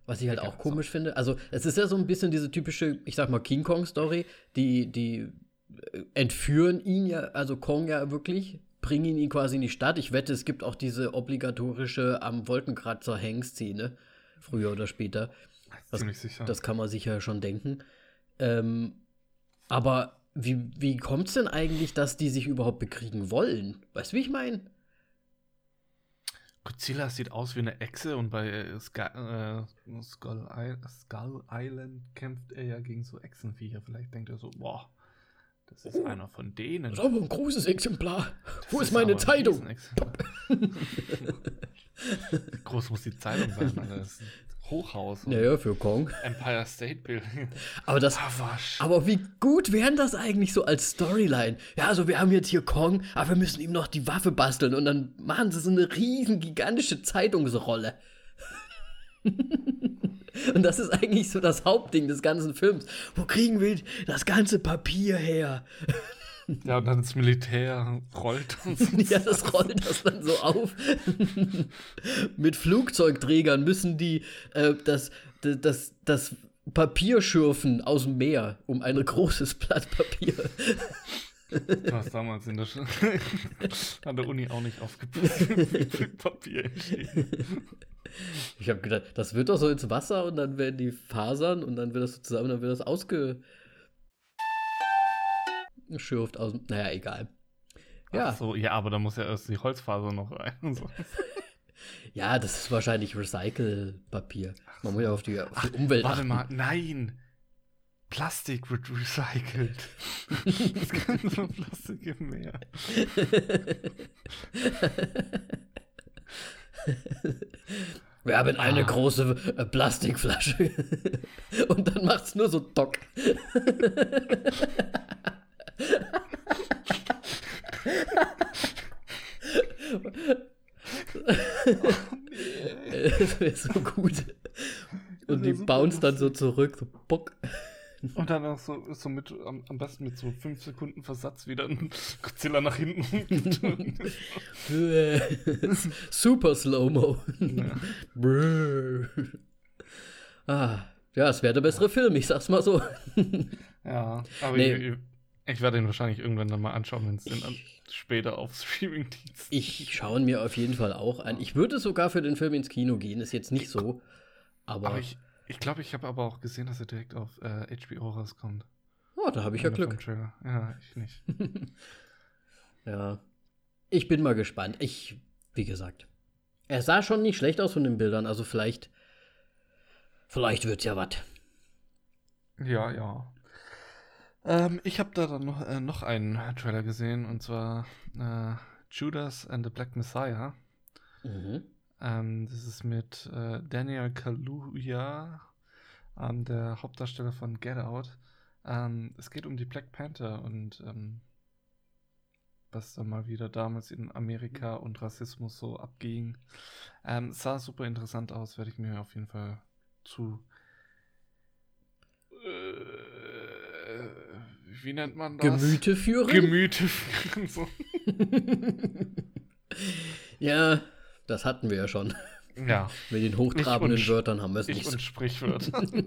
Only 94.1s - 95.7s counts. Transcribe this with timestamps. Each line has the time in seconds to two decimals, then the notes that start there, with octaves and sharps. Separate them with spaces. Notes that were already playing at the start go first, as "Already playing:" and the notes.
94.39 A5
94.80 G5
95.47 F#4